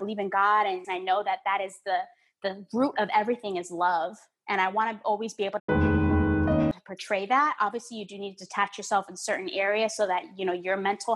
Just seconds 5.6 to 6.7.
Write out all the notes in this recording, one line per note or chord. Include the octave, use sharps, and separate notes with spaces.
F1 D#2 D#3 G#3 B4
F1 D#2 D#3 G#3
D#3 A#3 C#4 D#5